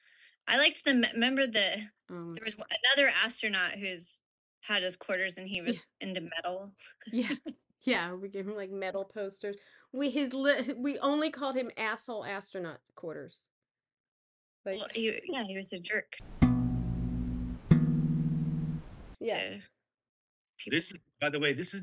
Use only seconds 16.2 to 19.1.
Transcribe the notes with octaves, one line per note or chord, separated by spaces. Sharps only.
A#1 B2 B3
D#3 F3 A#3 B3